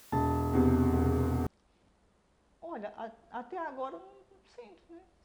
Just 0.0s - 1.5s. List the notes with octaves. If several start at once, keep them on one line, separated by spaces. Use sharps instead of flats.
E1 A5
E2 C3
E1